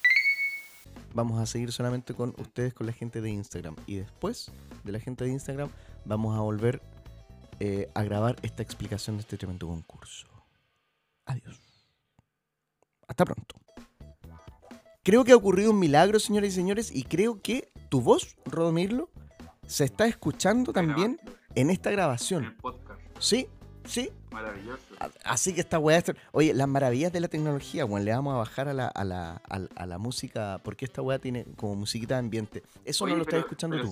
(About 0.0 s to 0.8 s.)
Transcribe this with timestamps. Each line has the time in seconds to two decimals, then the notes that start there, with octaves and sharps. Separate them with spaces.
0.05 B6
0.10 C7
0.16 C#7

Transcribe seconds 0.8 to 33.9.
vamos a seguir solamente con ustedes, con la gente de Instagram. Y después de la gente de Instagram vamos a volver eh, a grabar esta explicación de este tremendo concurso. Adiós. Hasta pronto. Creo que ha ocurrido un milagro, señoras y señores, y creo que tu voz, Rodomirlo, se está escuchando también en esta en grabación. el podcast. Sí, sí. Maravilloso. Así que esta weá. Oye, las maravillas de la tecnología, weón. Le vamos a bajar a la, a la, a la- a la música, porque esta weá tiene como musiquita de ambiente. Eso Oye, no lo estás escuchando pero tú.